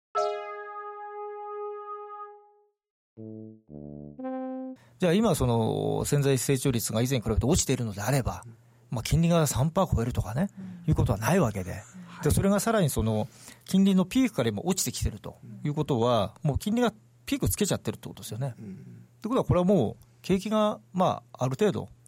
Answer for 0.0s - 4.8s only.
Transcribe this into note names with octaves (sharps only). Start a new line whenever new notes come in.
G#4 D#5 F5 E6
A2
D2
C4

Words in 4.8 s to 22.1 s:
じゃあ今その潜在成長率が以前に比べて落ちているのであれば、まあ金利が3%超えるとかね、いうことはないわけで。で、それがさらにその、金利のピークから今落ちてきてるということは、もう金利がピークつけちゃってるってことですよね。ということは、これはもう、景気が、まあ、ある程度、